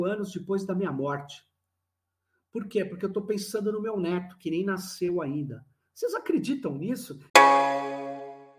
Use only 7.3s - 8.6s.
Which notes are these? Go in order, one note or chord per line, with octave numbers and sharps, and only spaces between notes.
C#3